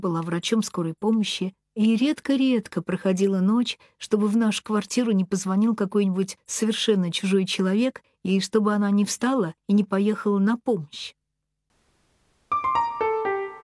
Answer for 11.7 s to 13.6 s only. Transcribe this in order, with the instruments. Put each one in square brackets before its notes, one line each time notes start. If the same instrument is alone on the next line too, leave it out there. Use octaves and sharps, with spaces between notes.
[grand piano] D6
C6
A#5
A4
G4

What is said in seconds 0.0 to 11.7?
была врачом скорой помощи, и редко-редко проходила ночь, чтобы в нашу квартиру не позвонил какой-нибудь совершенно чужой человек, и чтобы она не встала и не поехала на помощь.